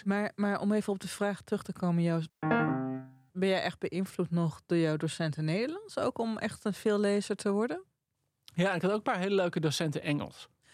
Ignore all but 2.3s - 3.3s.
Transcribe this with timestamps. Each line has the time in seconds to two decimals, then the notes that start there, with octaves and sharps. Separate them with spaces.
2.43 D#3
2.51 A#3
2.59 D#3
2.68 C3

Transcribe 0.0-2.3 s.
Maar, maar om even op de vraag terug te komen, Joost.